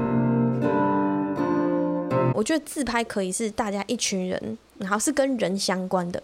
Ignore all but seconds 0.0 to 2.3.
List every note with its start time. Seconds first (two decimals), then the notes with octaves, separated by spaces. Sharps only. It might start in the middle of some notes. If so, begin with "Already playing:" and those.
Already playing: F2 C3 A#3 D4
0.62 G2 D3 G3 D4
1.36 F2 F3 D4
2.11 C3 F3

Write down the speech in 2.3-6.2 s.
我觉得自拍可以是大家一群人，然后是跟人相关的。